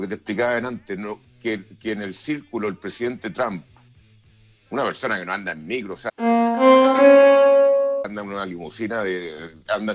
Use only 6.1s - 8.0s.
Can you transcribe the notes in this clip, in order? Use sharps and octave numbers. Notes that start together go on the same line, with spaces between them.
A#3
C4
C#4